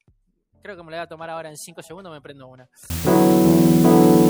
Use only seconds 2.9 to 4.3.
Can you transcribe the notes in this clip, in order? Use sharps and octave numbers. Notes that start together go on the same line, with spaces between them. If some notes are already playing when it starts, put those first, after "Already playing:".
Already playing: E2
D3 F#3 B3 E4
E2
D3 F#3 B3 E4